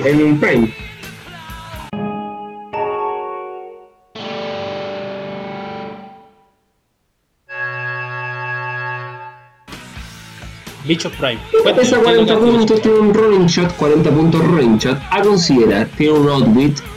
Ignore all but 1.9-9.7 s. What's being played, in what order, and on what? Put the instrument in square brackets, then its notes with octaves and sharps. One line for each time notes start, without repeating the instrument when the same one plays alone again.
[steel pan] G#3 [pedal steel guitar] G#4
[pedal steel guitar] F#4 A#4 C#5 [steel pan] G#4 [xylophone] D#5 A5 A#5
[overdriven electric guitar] G3 A3
[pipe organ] B2 C#5 A5 G#6